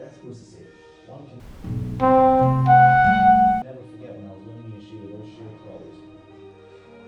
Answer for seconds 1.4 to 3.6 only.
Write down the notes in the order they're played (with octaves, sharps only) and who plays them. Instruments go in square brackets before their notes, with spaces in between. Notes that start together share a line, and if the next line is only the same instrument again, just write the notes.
[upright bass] B1 G#2
[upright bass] C2 [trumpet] C4
[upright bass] C3 A3
[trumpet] F#5
[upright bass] G3 A3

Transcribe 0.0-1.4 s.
that's Musa Seder. One can